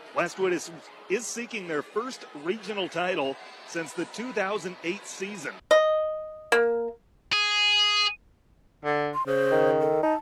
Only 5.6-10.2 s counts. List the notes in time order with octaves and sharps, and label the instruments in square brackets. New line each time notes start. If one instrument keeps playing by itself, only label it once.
[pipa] D#5
A#3
[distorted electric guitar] G#4
[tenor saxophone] D3
[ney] C6
[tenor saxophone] C#3 [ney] C5
[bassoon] D#3
[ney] A4
[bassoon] D#4 [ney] A5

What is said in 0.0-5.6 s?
Westwood is, is seeking their first regional title since the 2008 season.